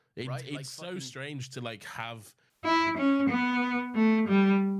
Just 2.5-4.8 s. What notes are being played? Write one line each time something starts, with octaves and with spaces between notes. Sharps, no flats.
E4
C#4
B3
A3
G3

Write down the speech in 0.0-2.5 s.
it, right? it's Like so fucking- strange to like have